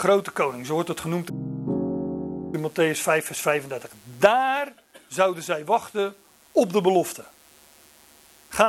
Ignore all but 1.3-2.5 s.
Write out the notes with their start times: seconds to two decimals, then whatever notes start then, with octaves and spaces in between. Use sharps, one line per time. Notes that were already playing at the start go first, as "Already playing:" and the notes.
Already playing: C2 C3 D#3
1.67 D#2 C#3 F#3 C#4 G#4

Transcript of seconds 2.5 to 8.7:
in Matthäus 5, vers 35. Daar zouden zij wachten op de belofte. Ga